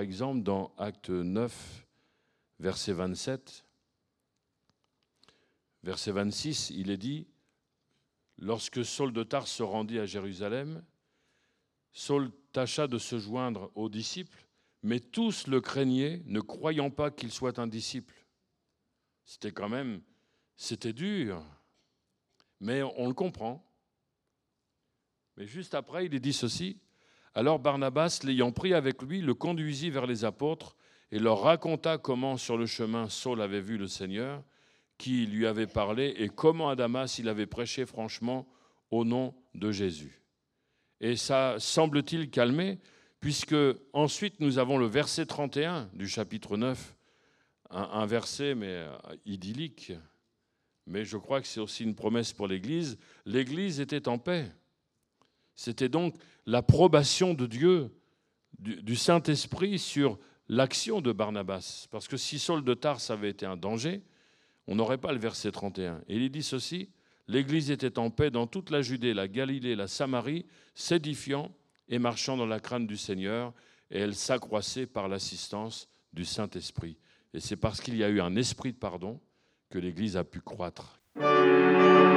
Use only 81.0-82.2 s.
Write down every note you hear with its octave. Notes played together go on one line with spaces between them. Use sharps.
D3 F#3 C#4 D5
D5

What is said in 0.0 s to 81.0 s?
exemple dans Acte 9, verset 27, verset 26, il est dit, lorsque Saul de Tarse se rendit à Jérusalem, Saul tâcha de se joindre aux disciples, mais tous le craignaient, ne croyant pas qu'il soit un disciple. C'était quand même, c'était dur, mais on le comprend. Mais juste après, il est dit ceci, alors Barnabas, l'ayant pris avec lui, le conduisit vers les apôtres et leur raconta comment sur le chemin Saul avait vu le Seigneur, qui lui avait parlé, et comment à Damas il avait prêché franchement au nom de Jésus. Et ça semble-t-il calmer, puisque ensuite nous avons le verset 31 du chapitre 9, un, verset euh, idyllique, mais je crois que c'est aussi une promesse pour l'Église. L'Église était en paix. C'était donc l'approbation de Dieu, du, Saint-Esprit sur l'action de Barnabas. Parce que si Saul de Tarse avait été un danger, on n'aurait pas le verset 31. Et il dit ceci, l'Église était en paix dans toute la Judée, la Galilée, la Samarie, s'édifiant et marchant dans la crainte du Seigneur, et elle s'accroissait par l'assistance du Saint-Esprit. Et c'est parce qu'il y a eu un esprit de pardon que l'Église a pu croître,